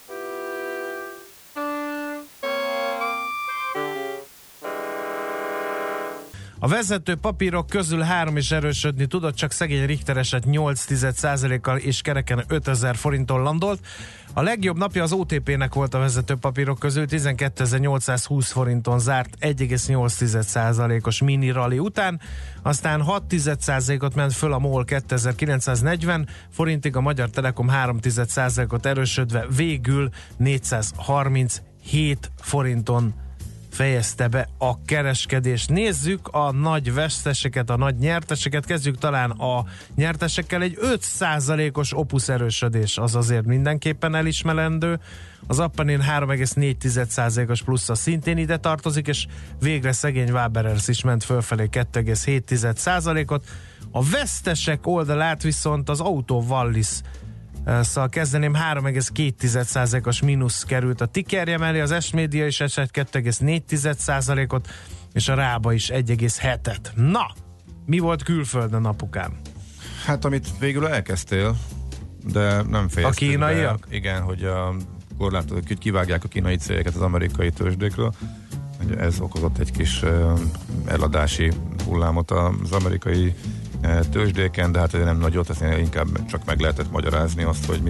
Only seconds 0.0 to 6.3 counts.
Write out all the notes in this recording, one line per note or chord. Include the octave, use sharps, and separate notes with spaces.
B3 E4 F4 G4
D4
A#3 C4 C#5
D6
C5
D3 G4
C#3
D3 E3 G3 G#3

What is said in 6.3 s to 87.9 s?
A vezető papírok közül három is erősödni tudott, csak szegény Richter eset 8 kal és kereken 5000 forinton landolt. A legjobb napja az OTP-nek volt a vezető papírok közül, 12.820 forinton zárt 1,8%-os mini rally után, aztán 6%-ot ment föl a MOL 2940 forintig, a Magyar Telekom 3%-ot erősödve végül 437 forinton fejezte be a kereskedést. Nézzük a nagy veszteseket, a nagy nyerteseket. Kezdjük talán a nyertesekkel. Egy 5%-os opus erősödés az azért mindenképpen elismerendő. Az Appanin 3,4%-os plusz a szintén ide tartozik, és végre szegény Waberers is ment fölfelé 2,7%-ot. A vesztesek oldalát viszont az Auto Wallis Szóval kezdeném, 3,2%-os mínusz került a tikerje mellé, az S-média is esett 2,4%-ot, és a Rába is 1,7-et. Na, mi volt külföldön apukám? Hát amit végül elkezdtél, de nem fejezted A kínaiak? Be. Igen, hogy a korlátot, hogy kivágják a kínai cégeket az amerikai tőzsdékről. Ez okozott egy kis eladási hullámot az amerikai tőzsdéken, de hát ez nem nagyot, ezt inkább csak meg lehetett magyarázni azt, hogy mi